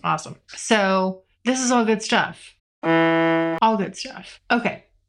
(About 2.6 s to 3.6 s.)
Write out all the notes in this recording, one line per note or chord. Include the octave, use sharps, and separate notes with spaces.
E3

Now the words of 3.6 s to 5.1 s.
All good stuff. Okay.